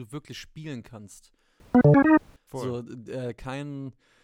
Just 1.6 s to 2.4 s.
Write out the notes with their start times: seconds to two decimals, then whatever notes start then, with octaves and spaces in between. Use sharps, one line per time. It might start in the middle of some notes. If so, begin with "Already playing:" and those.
1.75 B3
1.84 D3
1.94 C#4
2.04 D#4